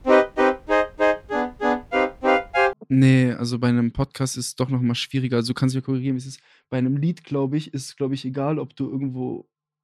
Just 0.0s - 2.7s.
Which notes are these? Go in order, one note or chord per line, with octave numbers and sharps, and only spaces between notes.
C4 D#4 G4 B4 D#5
C4 D#4 G4 B4 D#5
D#4 G#4 C5 D#5
D#4 G#4 C5 D#5
B3 D4 G#4
B3 D4 G#4
C4 D#4 G4 B4 F5
C4 D#4 G4 B4 F5
G4 C5 F5 G#5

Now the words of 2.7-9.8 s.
Nee, also bei einem Podcast ist es doch noch mal schwieriger. Also du kannst mich korrigieren, wie es ist. Bei einem Lied, glaube ich, ist, glaube ich, egal, ob du irgendwo.